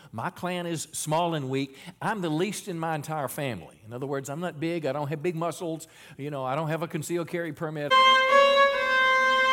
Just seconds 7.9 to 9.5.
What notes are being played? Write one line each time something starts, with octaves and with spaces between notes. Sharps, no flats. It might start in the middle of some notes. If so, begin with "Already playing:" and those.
Already playing: C5
C#5
C5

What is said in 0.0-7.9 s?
My clan is small and weak. I'm the least in my entire family. In other words, I'm not big. I don't have big muscles. You know, I don't have a concealed carry permit.